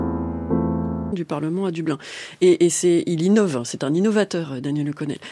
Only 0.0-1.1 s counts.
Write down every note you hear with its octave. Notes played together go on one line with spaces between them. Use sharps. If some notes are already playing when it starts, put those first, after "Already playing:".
Already playing: E2 E3 A3 C4 F4
E2 E3 A3 C4 F4